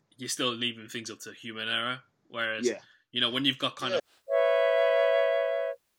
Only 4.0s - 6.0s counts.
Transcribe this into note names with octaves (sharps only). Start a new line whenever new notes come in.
B4 C#5 E5